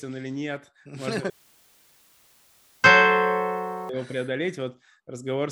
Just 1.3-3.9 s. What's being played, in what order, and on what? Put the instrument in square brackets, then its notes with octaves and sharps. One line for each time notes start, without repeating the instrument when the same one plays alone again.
[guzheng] F#3 A4 C5